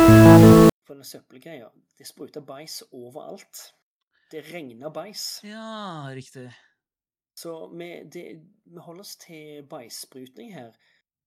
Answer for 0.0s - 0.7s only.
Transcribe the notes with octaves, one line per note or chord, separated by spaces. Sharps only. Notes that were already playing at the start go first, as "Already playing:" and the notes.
Already playing: E4
A2
E3
A3